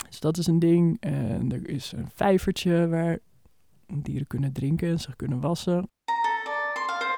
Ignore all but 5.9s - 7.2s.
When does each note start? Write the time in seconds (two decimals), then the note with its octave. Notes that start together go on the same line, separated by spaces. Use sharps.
6.08 A#5
6.24 A4
6.46 D5
6.76 C6
6.89 F5
7.01 C5